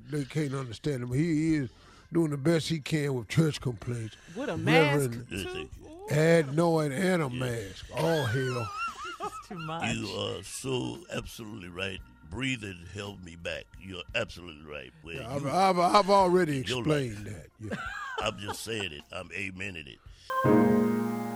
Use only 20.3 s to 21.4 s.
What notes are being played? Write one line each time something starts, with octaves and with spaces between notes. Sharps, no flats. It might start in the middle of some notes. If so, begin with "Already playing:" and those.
Already playing: C5
A#2 G#3 D#4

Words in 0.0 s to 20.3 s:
They can't understand him. He is doing the best he can with church complaints. With a mask. Reverend Yes, too. thank you. Adnoid and a mask. All hell. Too much. You are so absolutely right. Breathing held me back. You're absolutely right. Well, I've, you- I've, I've already explained that. Yeah. I'm just saying it. I'm amening it.